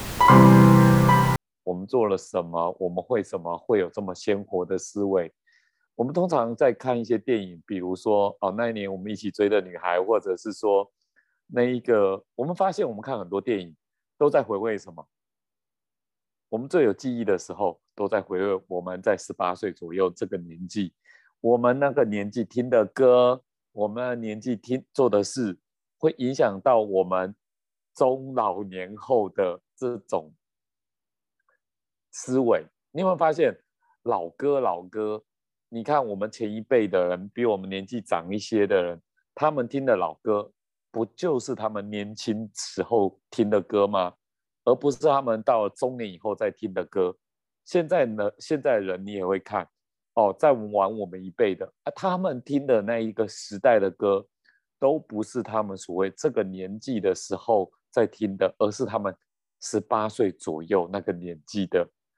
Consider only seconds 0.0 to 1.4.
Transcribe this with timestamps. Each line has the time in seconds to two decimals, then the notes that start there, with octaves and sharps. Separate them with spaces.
0.21 B5
0.28 E2 C3 E3 G3 C6
1.09 B5